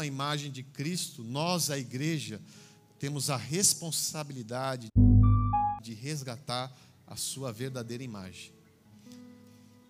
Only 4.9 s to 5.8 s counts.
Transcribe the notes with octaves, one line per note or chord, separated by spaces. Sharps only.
G1 G#2 G3 B3
D6
G#5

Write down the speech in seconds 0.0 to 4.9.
imagem de Cristo, nós, a igreja, temos a responsabilidade